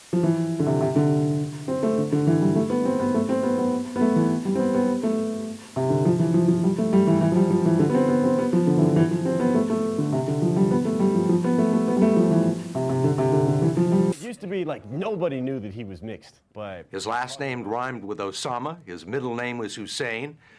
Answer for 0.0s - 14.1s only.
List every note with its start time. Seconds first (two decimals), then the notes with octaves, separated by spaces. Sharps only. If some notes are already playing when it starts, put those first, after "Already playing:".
0.13 F3
0.23 E3
0.60 D3
0.67 C3
0.81 C3
0.96 D3
1.68 C4
1.83 A3
1.98 D3
2.12 D3
2.27 E3
2.41 G3
2.56 A3
2.70 B3
2.85 C4
3.00 B3
3.14 A3
3.29 C4
3.43 B3
3.58 B3
3.96 B3
4.01 A3
4.16 E3
4.45 G3
4.55 C4
4.59 B3
4.74 B3
5.03 A3
5.76 C3
5.90 D3
6.05 F3
6.19 E3
6.34 F3
6.48 F3
6.64 G3
6.78 A3
6.93 G3
7.07 E3
7.21 E3
7.32 F3
7.36 G3
7.51 F3
7.65 E3
7.79 D3
7.90 B3
7.94 C4
8.09 B3
8.24 C4
8.39 B3
8.53 F3
8.67 D3
8.78 E3
8.82 D3
8.96 E3
9.11 F3
9.25 C4
9.40 B3
9.54 A3
9.70 A3
9.98 D3
10.13 C3
10.28 D3
10.42 F3
10.56 G3
10.71 B3
10.85 A3
11.00 G3
11.14 F3
11.29 F3
11.44 B3
11.58 A3
11.73 A3
11.88 B3
11.96 G3
12.02 A3
12.16 F3
12.31 E3
12.75 C3
12.89 C3
13.04 D3
13.18 C3
13.33 D3
13.48 D3
13.62 E3
13.77 F3
13.92 G3